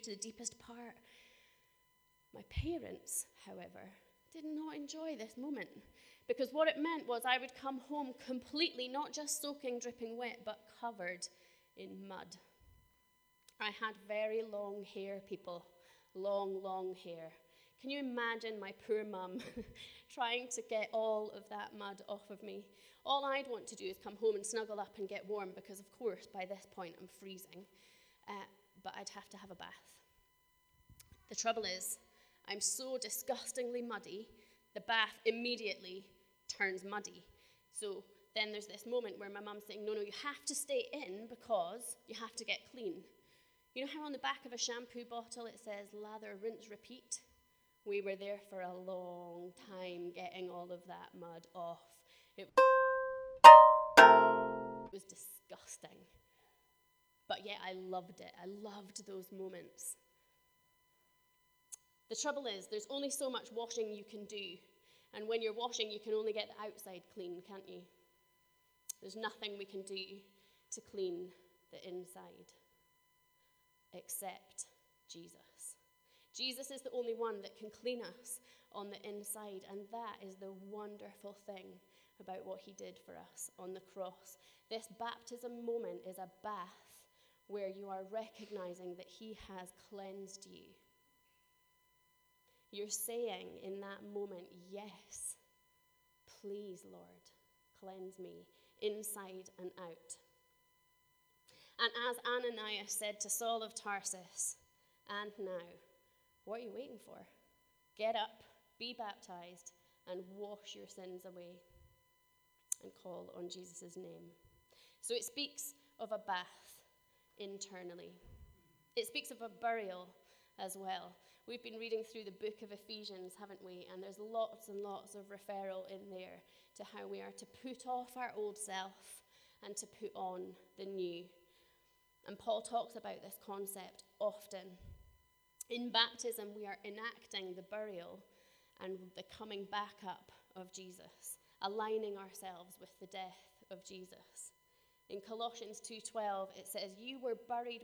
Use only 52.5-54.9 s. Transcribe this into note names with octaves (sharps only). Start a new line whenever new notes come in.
C5
D5 D#5 A#5 C6
C3 A3 F4 A#4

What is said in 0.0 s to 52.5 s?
to the deepest part. My parents, however, did not enjoy this moment because what it meant was I would come home completely, not just soaking, dripping wet, but covered in mud. I had very long hair, people. Long, long hair. Can you imagine my poor mum trying to get all of that mud off of me? All I'd want to do is come home and snuggle up and get warm because, of course, by this point I'm freezing. Uh, but I'd have to have a bath. The trouble is, I'm so disgustingly muddy, the bath immediately turns muddy. So then there's this moment where my mum's saying, No, no, you have to stay in because you have to get clean. You know how on the back of a shampoo bottle it says lather, rinse, repeat? We were there for a long time getting all of that mud off. It